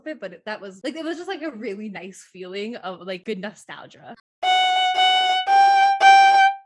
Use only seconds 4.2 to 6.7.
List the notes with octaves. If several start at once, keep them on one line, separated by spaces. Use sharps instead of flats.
F#5
F#5
G5
G5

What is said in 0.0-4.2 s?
it but that was like it was just like a really nice feeling of like good nostalgia.